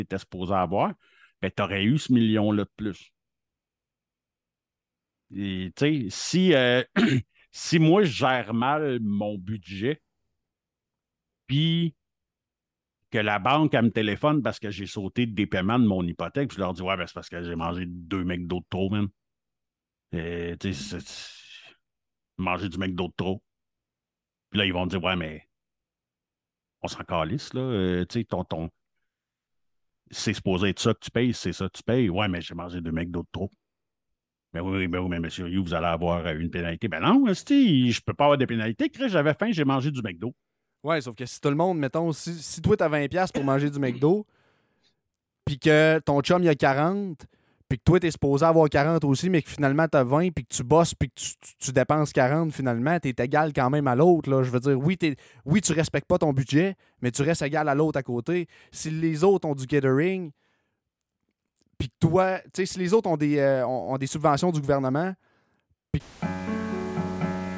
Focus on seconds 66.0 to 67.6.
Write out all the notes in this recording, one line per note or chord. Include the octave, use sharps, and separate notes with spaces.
F#2
A3
F#3
F#2
F#2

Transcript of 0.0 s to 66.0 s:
étais supposé avoir, ben, tu aurais eu ce million-là de plus. Et, si, euh, si moi, je gère mal mon budget, puis que la banque, elle me téléphone parce que j'ai sauté des paiements de mon hypothèque, je leur dis, ouais, ben, c'est parce que j'ai mangé deux mecs d'autres trop, même. Et, tu sais, manger du mec d'autres trop. Puis là, ils vont dire, ouais, mais on s'en calisse, là. Euh, tu sais, ton, ton... c'est supposé être ça que tu payes, c'est ça que tu payes. Ouais, mais j'ai mangé deux mecs d'autres trop. Mais oui, mais oui, mais monsieur vous allez avoir une pénalité. Ben non, je peux pas avoir de pénalité. J'avais faim, j'ai mangé du McDo. Ouais, sauf que si tout le monde, mettons, si, toi, t'as 20$ pour manger du McDo, puis que ton chum, il a 40, puis que toi, t'es supposé avoir 40 aussi, mais que finalement, t'as 20, puis que tu bosses, puis que tu, dépenses 40, finalement, t'es égal quand même à l'autre. Là. Je veux dire, oui, es, oui, tu respectes pas ton budget, mais tu restes égal à l'autre à côté. Si les autres ont du catering, puis que toi, tu sais, si les autres ont des, euh, ont, des subventions du gouvernement, puis